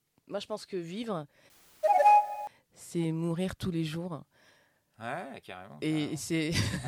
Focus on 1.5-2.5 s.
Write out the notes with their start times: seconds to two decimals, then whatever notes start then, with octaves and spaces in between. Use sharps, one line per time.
1.83 D#5
1.88 G#5
1.93 F#5
1.98 D5
2.04 G#5